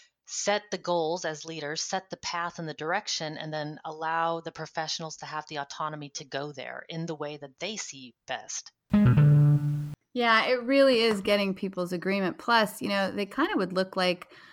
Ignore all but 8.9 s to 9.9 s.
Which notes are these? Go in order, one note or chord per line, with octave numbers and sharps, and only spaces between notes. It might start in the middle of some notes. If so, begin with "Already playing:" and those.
G#3
B2
D3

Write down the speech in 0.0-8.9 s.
set the goals as leaders, set the path and the direction, and then allow the professionals to have the autonomy to go there in the way that they see best.